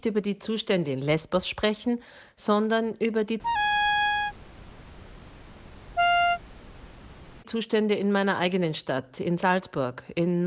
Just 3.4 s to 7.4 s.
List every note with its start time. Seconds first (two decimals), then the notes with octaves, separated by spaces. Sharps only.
3.44 A#5
3.55 G#5
5.97 F5